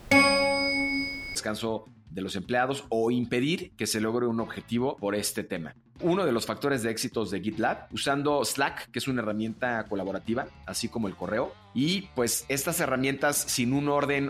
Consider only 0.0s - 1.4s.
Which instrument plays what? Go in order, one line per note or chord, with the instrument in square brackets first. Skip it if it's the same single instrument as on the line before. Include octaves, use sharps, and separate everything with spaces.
[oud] C#4 [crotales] C#7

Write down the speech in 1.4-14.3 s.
descanso de los empleados o impedir que se logre un objetivo por este tema. Uno de los factores de éxitos de GitLab, usando Slack, que es una herramienta colaborativa, así como el correo, y pues estas herramientas sin un orden